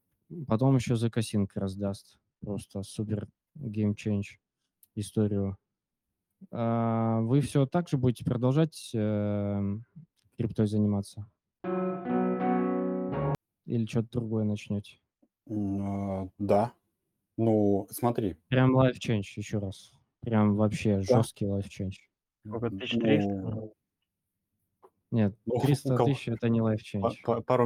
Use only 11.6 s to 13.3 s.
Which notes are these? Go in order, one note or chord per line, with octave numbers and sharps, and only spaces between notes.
F#3 F4
F#3 B3
F#3 B3 C#4 F#4
D2 G#4 C#5 F5 A#5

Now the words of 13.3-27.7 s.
Или что-то другое начнете? Э, Да. Ну, смотри. Прям life change еще раз. Прям вообще Да. жесткий life change. Сколько, 1300? Ну, Нет, Ну, 300 у кого- тысяч это не life па- change. па- пару